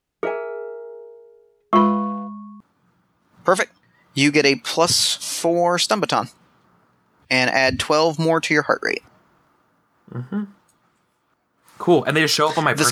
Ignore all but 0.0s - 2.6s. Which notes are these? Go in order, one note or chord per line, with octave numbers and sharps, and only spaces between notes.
G#4 A#4 E5 G#5
G#3 F4 B4 B5 C#6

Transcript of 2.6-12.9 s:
Perfect. You get a plus four stun baton, and add twelve more to your heart rate. Mm-hmm. Cool. And they just show up on my The person?